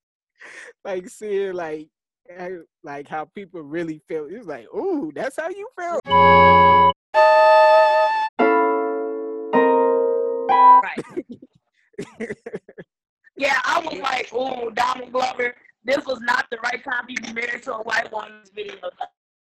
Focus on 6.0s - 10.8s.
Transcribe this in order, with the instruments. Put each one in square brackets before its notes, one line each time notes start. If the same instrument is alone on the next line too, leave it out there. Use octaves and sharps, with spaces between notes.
[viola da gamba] F2 G#4 C#5 [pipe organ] B5
[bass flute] D#5 [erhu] A5
[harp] C#4 E4 A4 F5 A5
C4 A#4 D#5 A#5
G5 G#5 B5